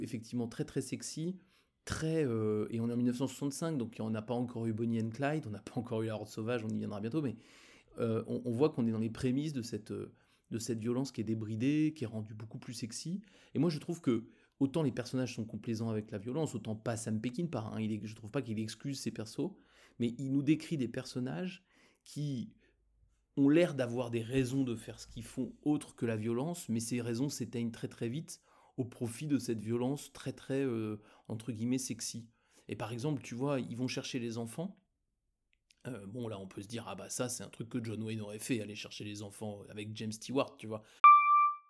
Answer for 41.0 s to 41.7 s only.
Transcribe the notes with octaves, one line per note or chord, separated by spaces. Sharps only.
D6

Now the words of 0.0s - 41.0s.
effectivement très très sexy très. Euh, et on est en 1965, donc on n'a pas encore eu Bonnie and Clyde, on n'a pas encore eu La Horde Sauvage, on y viendra bientôt, mais euh, on, voit qu'on est dans les prémices de cette, euh, de cette violence qui est débridée, qui est rendue beaucoup plus sexy. Et moi, je trouve que autant les personnages sont complaisants avec la violence, autant pas Sam Peckinpah. Hein, il je trouve pas qu'il excuse ses persos, mais il nous décrit des personnages qui ont l'air d'avoir des raisons de faire ce qu'ils font autre que la violence, mais ces raisons s'éteignent très très vite au profit de cette violence très très euh, entre guillemets sexy. Et par exemple, tu vois, ils vont chercher les enfants. Euh, bon, là, on peut se dire, ah bah ça, c'est un truc que John Wayne aurait fait, aller chercher les enfants avec James Stewart, tu vois.